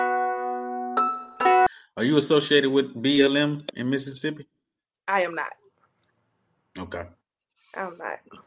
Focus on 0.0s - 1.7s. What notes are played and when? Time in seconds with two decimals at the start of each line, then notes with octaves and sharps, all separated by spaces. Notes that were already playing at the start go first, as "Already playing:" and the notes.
Already playing: B3 F#4
0.97 E6
1.40 B3 F#4 E6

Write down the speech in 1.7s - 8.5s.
Are you associated with BLM in Mississippi? I am not. Okay. I'm not.